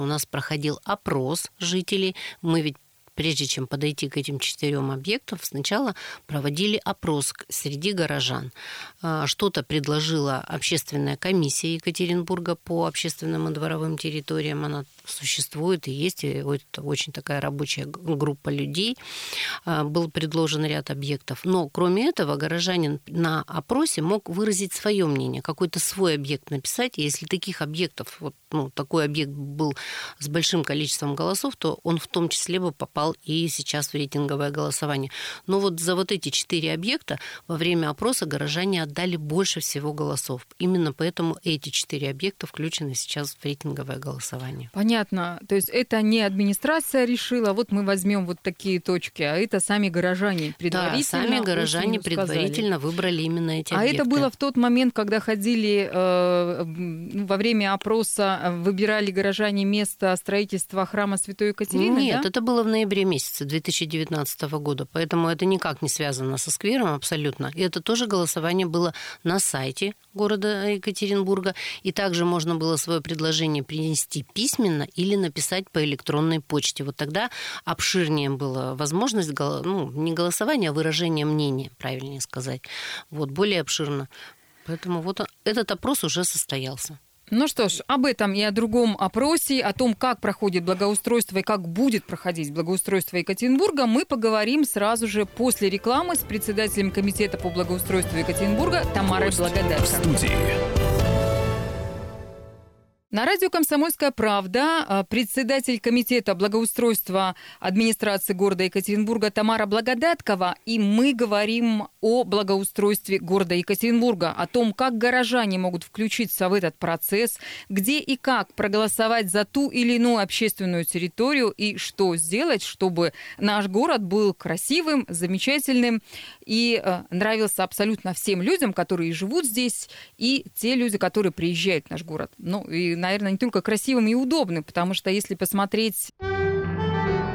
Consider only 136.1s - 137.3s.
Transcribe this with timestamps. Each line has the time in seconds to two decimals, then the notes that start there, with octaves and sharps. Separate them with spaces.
136.22 F#2 G4
136.43 E3
136.63 F#2
136.79 A4
136.85 G3
136.93 G4
137.06 E1 F#4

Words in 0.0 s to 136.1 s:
у нас проходил опрос жителей. Мы ведь прежде чем подойти к этим четырем объектам, сначала проводили опрос среди горожан. А, что-то предложила общественная комиссия Екатеринбурга по общественным и дворовым территориям. Она существует и есть, и это очень такая рабочая группа людей. А, был предложен ряд объектов. Но кроме этого, горожанин на опросе мог выразить свое мнение, какой-то свой объект написать. И если таких объектов, вот, ну, такой объект был с большим количеством голосов, то он в том числе бы попал и сейчас в рейтинговое голосование. Но вот за вот эти четыре объекта во время опроса горожане отдали больше всего голосов. Именно поэтому эти четыре объекта включены сейчас в рейтинговое голосование. Понятно. То есть это не администрация решила, вот мы возьмем вот такие точки, а это сами горожане предварительно. Да, сами горожане предварительно выбрали именно эти а объекты. А это было в тот момент, когда ходили э, во время опроса, выбирали горожане место строительства храма Святой Екатерины? Нет, да? это было в ноябре месяце 2019 года, поэтому это никак не связано со сквером абсолютно. И это тоже голосование было на сайте города Екатеринбурга, и также можно было свое предложение принести письменно или написать по электронной почте. Вот тогда обширнее была возможность, ну, не голосования, а выражения мнения, правильнее сказать. Вот, более обширно. Поэтому вот этот опрос уже состоялся. Ну что ж, об этом и о другом опросе, о том, как проходит благоустройство и как будет проходить благоустройство Екатеринбурга, мы поговорим сразу же после рекламы с председателем Комитета по благоустройству Екатеринбурга Тамарой Благодатко. В студии. На радио «Комсомольская правда» а, председатель комитета благоустройства администрации города Екатеринбурга Тамара Благодаткова, и мы говорим о благоустройстве города Екатеринбурга, о том, как горожане могут включиться в этот процесс, где и как проголосовать за ту или иную общественную территорию и что сделать, чтобы наш город был красивым, замечательным и а, нравился абсолютно всем людям, которые живут здесь, и те люди, которые приезжают в наш город. Ну и наверное, не только красивым и удобным, потому что если посмотреть